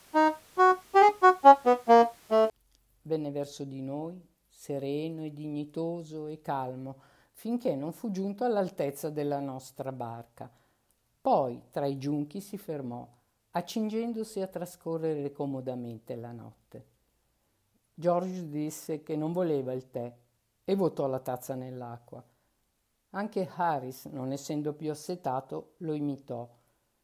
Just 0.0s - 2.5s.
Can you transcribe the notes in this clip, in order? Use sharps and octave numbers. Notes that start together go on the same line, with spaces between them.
D#4
F#4
G4
G#4
F#4
C#4
B3
A#3
A3